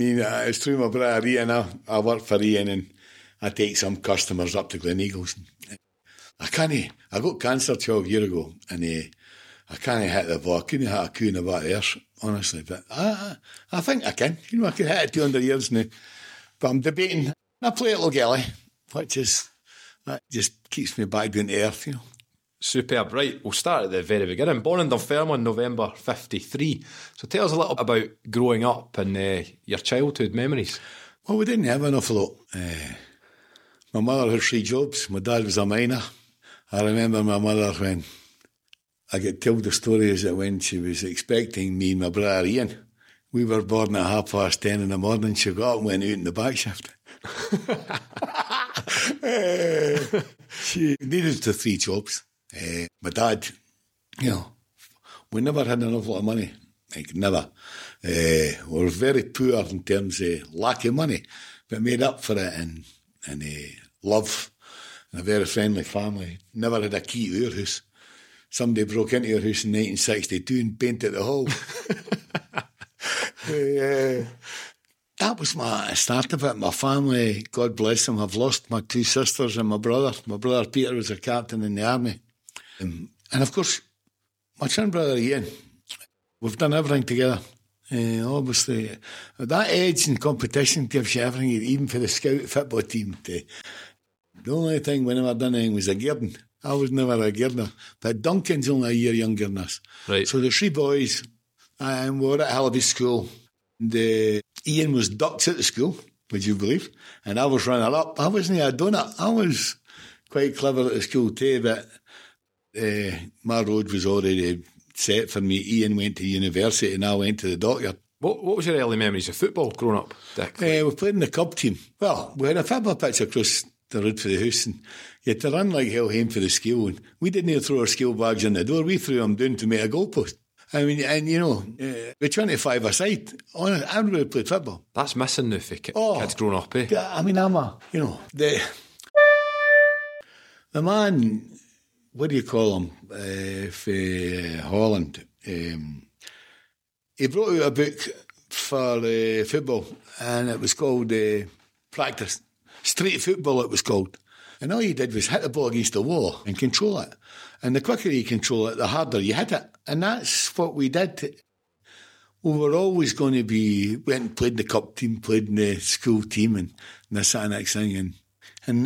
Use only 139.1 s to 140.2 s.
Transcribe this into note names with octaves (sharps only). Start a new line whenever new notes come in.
D5